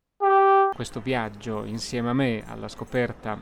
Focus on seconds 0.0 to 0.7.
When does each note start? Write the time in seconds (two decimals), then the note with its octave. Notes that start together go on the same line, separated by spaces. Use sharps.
0.22 G4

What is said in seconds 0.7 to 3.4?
questo viaggio insieme a me alla scoperta